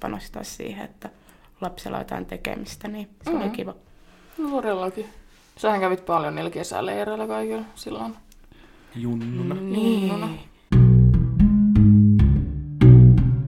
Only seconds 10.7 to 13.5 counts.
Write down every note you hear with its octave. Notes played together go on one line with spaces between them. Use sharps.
B1
E3
G#3
G#2
C#2
D3
B1
C#3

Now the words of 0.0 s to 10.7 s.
panostaa siihen, että lapsella jotain tekemistä, niin se mm. oli kiva. No todellakin. Sähän kävit paljon niillä kesäleireillä kaikilla silloin. Junnuna. Niin.